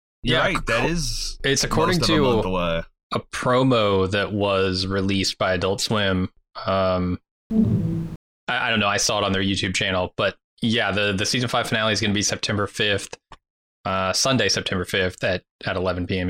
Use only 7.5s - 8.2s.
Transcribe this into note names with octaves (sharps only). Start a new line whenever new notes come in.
A3
G3
A2
E3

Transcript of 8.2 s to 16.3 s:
I, I don't know. I saw it on their YouTube channel, but yeah, the the season five finale is going to be September fifth, uh, Sunday, September fifth at at eleven p.m.